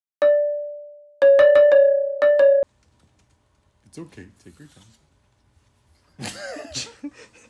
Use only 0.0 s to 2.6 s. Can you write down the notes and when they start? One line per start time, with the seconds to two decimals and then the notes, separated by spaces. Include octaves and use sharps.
0.22 D5
1.22 C#5
1.39 D5
1.55 D5
1.72 C#5
2.22 D5
2.39 C#5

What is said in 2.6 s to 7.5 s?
It's okay. Take your time.